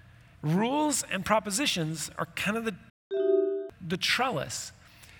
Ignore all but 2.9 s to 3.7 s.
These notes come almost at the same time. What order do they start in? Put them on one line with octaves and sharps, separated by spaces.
G4 E5 F#4 D#4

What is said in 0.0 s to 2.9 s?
Rules and propositions are kind of the,